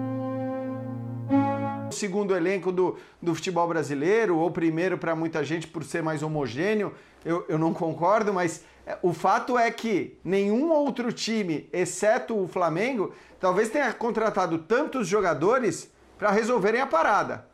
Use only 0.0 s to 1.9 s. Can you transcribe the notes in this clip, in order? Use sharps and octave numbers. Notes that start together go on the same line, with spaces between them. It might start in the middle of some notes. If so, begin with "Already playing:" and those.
Already playing: A#2 C4
A#2
A2 C#4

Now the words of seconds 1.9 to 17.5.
segundo elenco do, do futebol brasileiro, ou primeiro para muita gente por ser mais homogêneo, eu, eu não concordo, mas é, o fato é que nenhum outro time, exceto o Flamengo, talvez tenha contratado tantos jogadores para resolverem a parada.